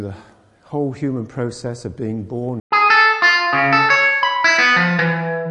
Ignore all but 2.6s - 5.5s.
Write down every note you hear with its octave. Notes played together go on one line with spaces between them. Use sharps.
G#4
A4
F4
C#3
A4
C#5
B5
E4
B3
F3
E3